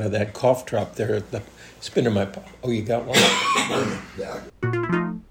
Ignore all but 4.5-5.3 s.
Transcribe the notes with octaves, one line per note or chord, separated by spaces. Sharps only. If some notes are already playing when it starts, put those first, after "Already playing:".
A#2 F#4
F4
E4
F3 A3 D#4 F4